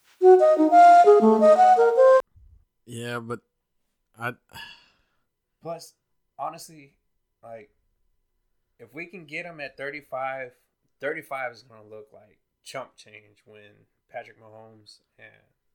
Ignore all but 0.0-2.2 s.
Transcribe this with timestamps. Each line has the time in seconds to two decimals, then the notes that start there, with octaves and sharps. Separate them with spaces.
0.22 F#4
0.40 D#5
0.58 D#4
0.71 F5
1.06 G#4
1.21 A3
1.40 D#5
1.57 F#5
1.77 A#4
1.97 C5